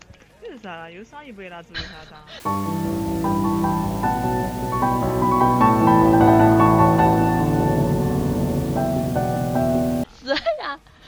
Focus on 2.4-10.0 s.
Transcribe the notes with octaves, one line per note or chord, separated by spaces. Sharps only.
G2 A5 C#6
E3
A1
A1
G2 G5 B5
E3 A5 C#6
A1 G5 B5
A1
B2 F#5 A5
B1
B1
B2
C#6
B2 G5 B5
B1
B1 B5
C#6
B2 G5 B5
A2 A5 C#6
E3
G5 B5
A1
G5
A1 F#5
E5 G5
A2 F#5 A5
E3 A5 C#6
A1 A5 C#6
A1 F#5 A5
E2
D3
F#1
F#1
E2
D3
F#1
F#1
E2 E5 G5
B2
E1 D5 F#5
E1
E2 E5 G5
B2